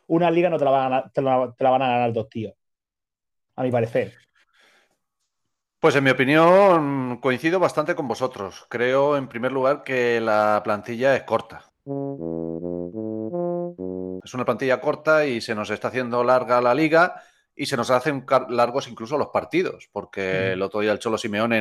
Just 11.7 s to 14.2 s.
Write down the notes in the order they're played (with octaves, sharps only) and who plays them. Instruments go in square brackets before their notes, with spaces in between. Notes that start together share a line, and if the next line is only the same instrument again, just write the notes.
[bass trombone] C#3
E2
F2
A2
F3
F#2